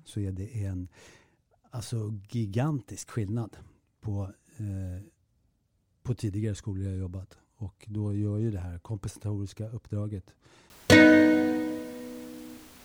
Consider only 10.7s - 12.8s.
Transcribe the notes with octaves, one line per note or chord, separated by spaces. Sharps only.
B3 D#4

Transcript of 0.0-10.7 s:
så är det en alltså, gigantisk skillnad på, eh, på tidigare skolor jag jobbat. Och då gör ju det här kompensatoriska uppdraget